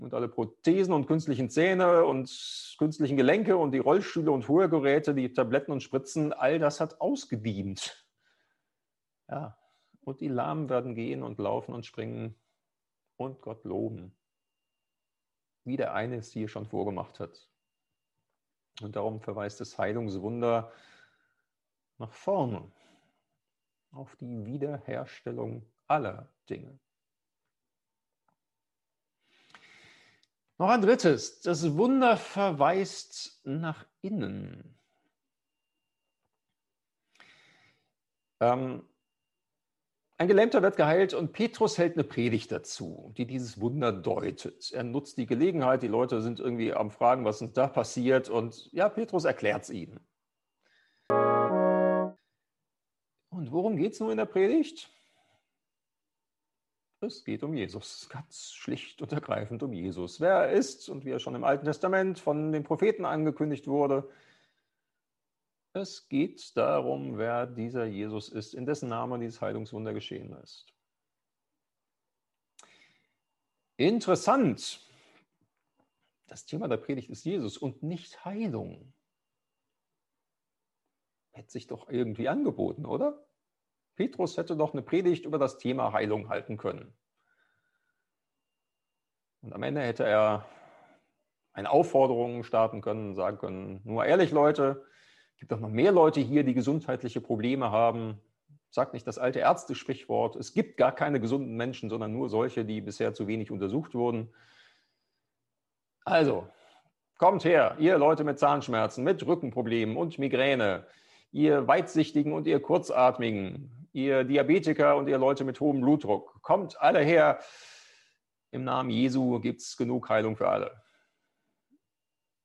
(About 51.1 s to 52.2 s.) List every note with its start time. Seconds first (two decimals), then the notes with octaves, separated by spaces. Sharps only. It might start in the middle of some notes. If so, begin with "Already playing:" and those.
Already playing: A#2 G#3 C#4 G#4 C#5
51.48 F#3 D#4 A#4 C#5